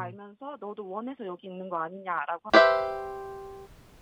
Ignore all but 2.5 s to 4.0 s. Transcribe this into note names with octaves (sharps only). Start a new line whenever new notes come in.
G4 B4 C5 E5